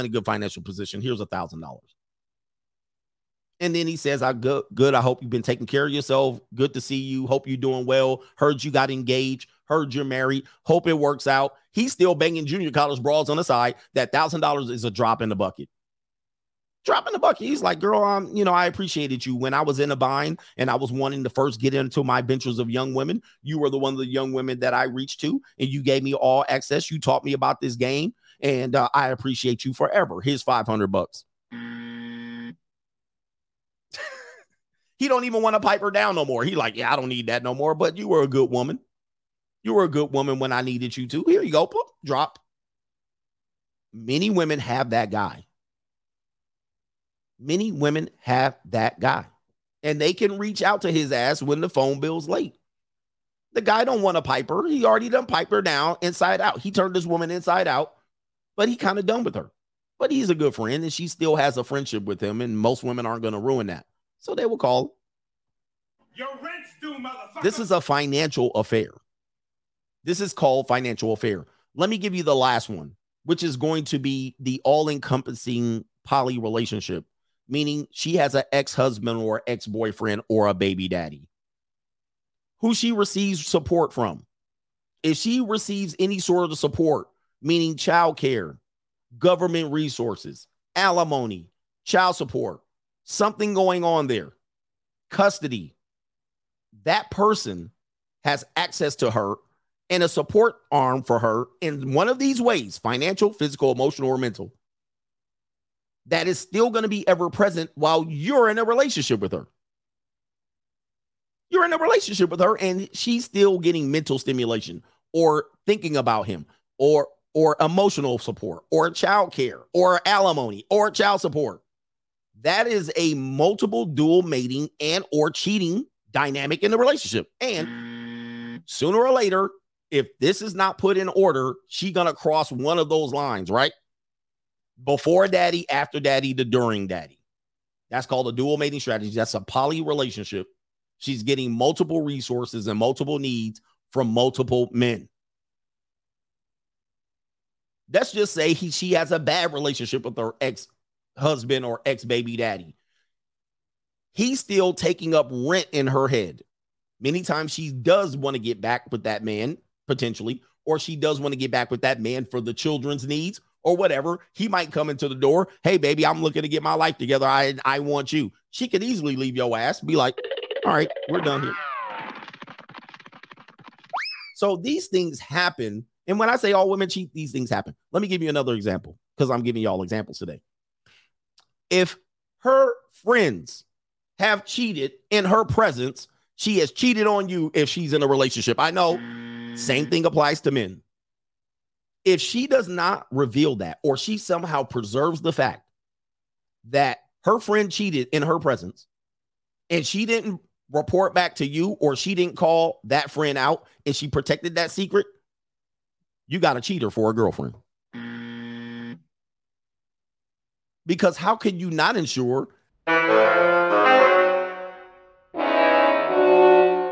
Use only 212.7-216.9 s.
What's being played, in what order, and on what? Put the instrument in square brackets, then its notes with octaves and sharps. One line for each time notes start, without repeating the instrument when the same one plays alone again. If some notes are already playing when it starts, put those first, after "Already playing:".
[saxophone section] E3
A2
F3
G#2
C4
F#3
[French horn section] E2 E3 C#4 D#4 E4
F3 D4 F#4